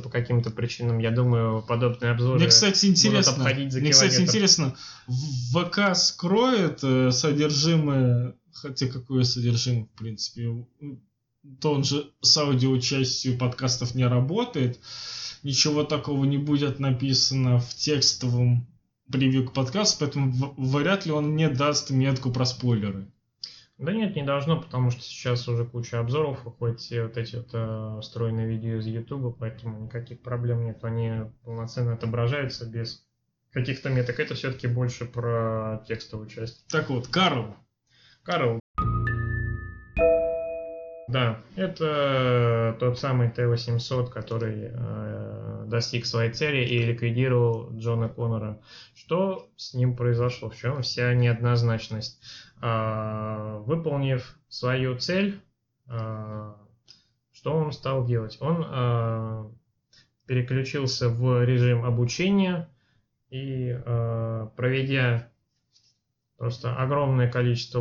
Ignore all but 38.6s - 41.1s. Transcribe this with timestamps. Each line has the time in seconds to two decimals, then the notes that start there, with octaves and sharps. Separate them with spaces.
38.78 A#1 F2 D#6
39.07 A6
39.97 D#4 B4 E5 D#7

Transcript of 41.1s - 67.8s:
да, это тот самый Т-800, который э, достиг своей цели и ликвидировал Джона Коннора. Что с ним произошло? В чем вся неоднозначность? Э, выполнив свою цель, что он стал делать? Он а, переключился в режим обучения и а, проведя просто огромное количество